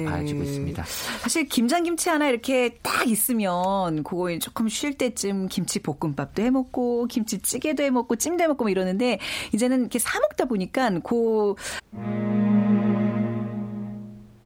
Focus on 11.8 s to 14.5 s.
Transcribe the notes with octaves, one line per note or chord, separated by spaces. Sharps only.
A#2 G#3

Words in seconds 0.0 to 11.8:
봐지고 있습니다. 사실 김장김치 하나 이렇게 딱 있으면 그거 조금 쉴 때쯤 김치 볶음밥도 해 먹고 김치찌개도 해 먹고 찜도 해 먹고 뭐 이러는데 이제는 이렇게 사 먹다 보니까 그